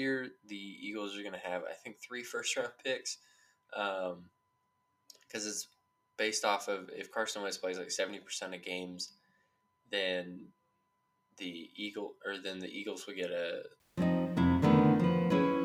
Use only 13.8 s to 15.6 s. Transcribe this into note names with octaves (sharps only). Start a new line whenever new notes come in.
F3 C4 C#4 D#4
F2 C3 E4
D3 D#3 A3 B3 E4
F3 B4
C#4 E4 G#4 B4